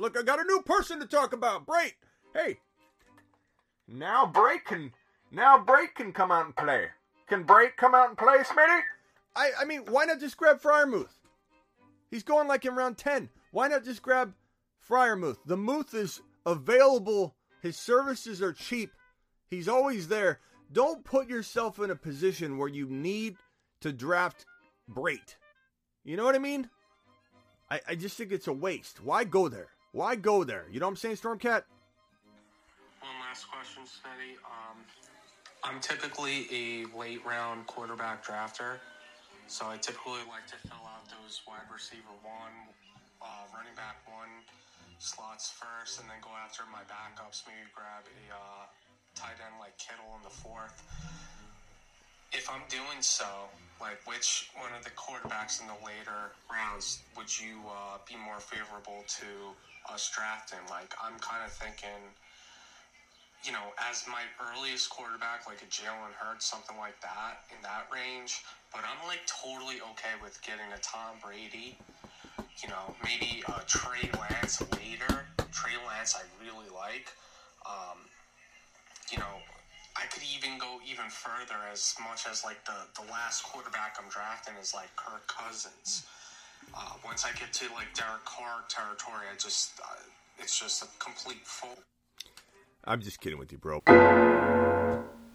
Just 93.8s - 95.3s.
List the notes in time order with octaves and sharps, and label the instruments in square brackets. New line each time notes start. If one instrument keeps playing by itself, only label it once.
[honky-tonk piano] F#1 B3 F4 A5 D#6 B6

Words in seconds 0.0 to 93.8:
Look, I got a new person to talk about. Brate. Hey. Now Brate can now Brate can come out and play. Can Brate come out and play, Smitty? I I mean, why not just grab Freiermuth? He's going like in round 10. Why not just grab Freiermuth? The Muth is available. His services are cheap. He's always there. Don't put yourself in a position where you need to draft Brate. You know what I mean? I, I just think it's a waste. Why go there? Why go there? You know what I'm saying, Stormcat? One last question, Smitty. Um, I'm typically a late round quarterback drafter, so I typically like to fill out those wide receiver one, uh, running back one slots first, and then go after my backups. Maybe grab a uh, tight end like Kittle in the fourth. If I'm doing so, like which one of the quarterbacks in the later rounds would you uh, be more favorable to us drafting? Like I'm kind of thinking you know, as my earliest quarterback, like a Jalen Hurts, something like that, in that range. But I'm like totally okay with getting a Tom Brady. You know, maybe a Trey Lance later. Trey Lance, I really like. Um, you know, I could even go even further as much as like the the last quarterback I'm drafting is like Kirk Cousins. Uh, once I get to like Derek Carr territory, I just uh, it's just a complete full. I'm just kidding with you, bro.